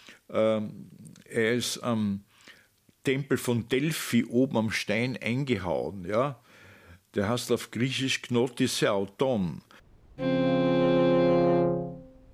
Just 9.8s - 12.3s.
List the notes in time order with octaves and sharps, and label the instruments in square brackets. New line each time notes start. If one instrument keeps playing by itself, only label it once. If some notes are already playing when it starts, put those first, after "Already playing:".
[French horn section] C#3 F3 [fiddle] C4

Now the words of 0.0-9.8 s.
Ähm, er ist am Tempel von Delphi oben am Stein eingehauen, ja. Der heißt auf Griechisch Gnotisauton.